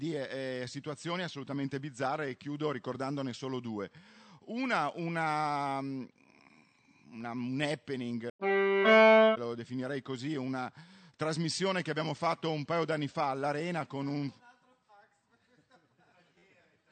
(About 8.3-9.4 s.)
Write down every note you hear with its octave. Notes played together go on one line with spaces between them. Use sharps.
G3
A3